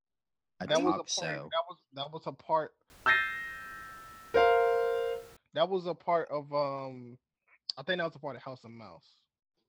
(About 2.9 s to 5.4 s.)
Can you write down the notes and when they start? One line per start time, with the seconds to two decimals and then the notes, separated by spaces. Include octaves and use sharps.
3.06 E6 G6 A6 A#6 C7 D#7
4.34 A#4 C5 F5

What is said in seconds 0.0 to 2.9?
A that was a part. show. That was that was a part.